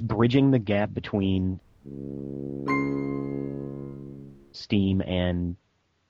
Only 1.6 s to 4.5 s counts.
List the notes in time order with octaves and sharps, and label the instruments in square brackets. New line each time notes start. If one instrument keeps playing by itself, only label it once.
[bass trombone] C#2
[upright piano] C#3 C6 C7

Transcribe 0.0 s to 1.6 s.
bridging the gap between